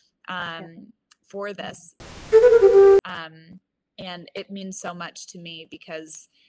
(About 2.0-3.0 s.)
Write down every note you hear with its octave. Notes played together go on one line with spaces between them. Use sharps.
A4
B4
A#4
G4
G4